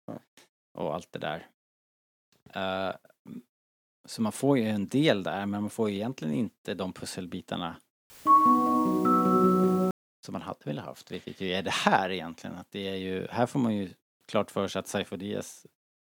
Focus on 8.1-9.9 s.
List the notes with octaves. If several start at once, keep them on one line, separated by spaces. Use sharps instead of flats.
D#4 C#6
B3
D#4
F#3
B3 E6
F#3
F#3
F#3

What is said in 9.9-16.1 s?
som man hade velat haft, vilket ju är det här egentligen. Att det är ju, här får man ju klart för sig att Saifo Diaz